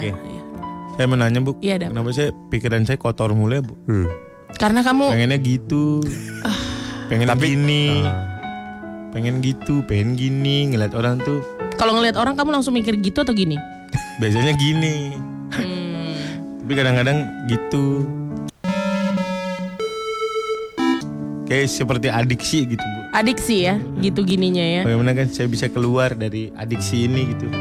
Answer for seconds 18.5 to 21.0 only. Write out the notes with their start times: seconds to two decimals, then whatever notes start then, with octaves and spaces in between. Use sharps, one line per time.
18.64 F#3 G3
19.16 F#3
19.80 A4
20.78 C4 E4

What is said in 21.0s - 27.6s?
Kayak seperti adiksi gitu Bu. adiksi ya, gitu gininya ya. Bagaimana kan saya bisa keluar dari adiksi ini gitu.